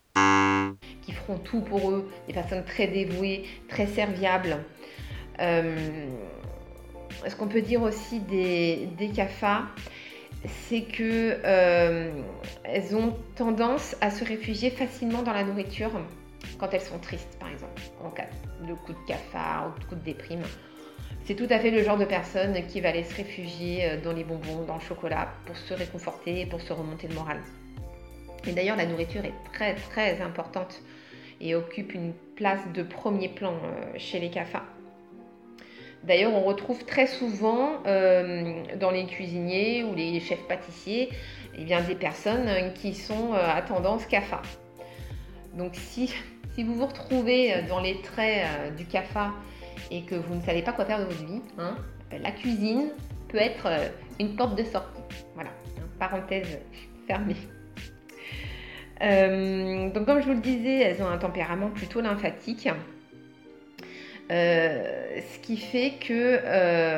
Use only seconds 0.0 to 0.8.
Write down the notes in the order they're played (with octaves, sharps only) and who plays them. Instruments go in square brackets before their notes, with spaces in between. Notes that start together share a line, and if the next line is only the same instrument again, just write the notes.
[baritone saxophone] G2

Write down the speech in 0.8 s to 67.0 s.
qui feront tout pour eux, des personnes très dévouées, très serviables. Euh, ce qu'on peut dire aussi des, des CAFA, c'est que euh, elles ont tendance à se réfugier facilement dans la nourriture quand elles sont tristes, par exemple, en cas de coup de cafard ou de coup de déprime. C'est tout à fait le genre de personne qui va aller se réfugier euh, dans les bonbons, dans le chocolat, pour se réconforter, pour se remonter le moral. Et d'ailleurs, la nourriture est très très importante et occupe une place de premier plan euh, chez les CAFA. D'ailleurs, on retrouve très souvent euh, dans les cuisiniers ou les chefs pâtissiers eh bien, des personnes qui sont à tendance CAFA. Donc si, si vous vous retrouvez dans les traits du CAFA et que vous ne savez pas quoi faire de votre vie, hein, la cuisine peut être euh, une porte de sortie. Voilà, parenthèse fermée. Euh, donc comme je vous le disais, elles ont un tempérament plutôt lymphatique. Euh, ce qui fait que